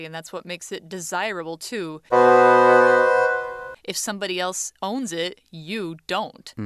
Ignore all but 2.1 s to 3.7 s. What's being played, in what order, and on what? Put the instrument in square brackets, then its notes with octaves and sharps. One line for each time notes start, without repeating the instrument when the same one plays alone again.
[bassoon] B2 [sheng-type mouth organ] B4 C5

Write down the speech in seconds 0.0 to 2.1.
And that's what makes it desirable, too.